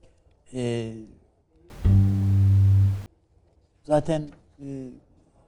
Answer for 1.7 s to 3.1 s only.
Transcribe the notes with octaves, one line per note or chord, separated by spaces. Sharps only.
G2